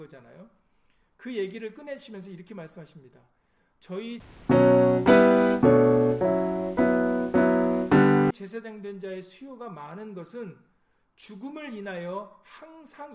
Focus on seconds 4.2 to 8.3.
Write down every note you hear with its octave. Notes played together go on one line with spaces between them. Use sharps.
B2 F#3 C#4
G3 B3 E4 B4
B2 A3 D4 A4 C#5
F#3 C#4 E4
F#3 B3 E4 B4
F#3 B3 E4
D3 G3 B3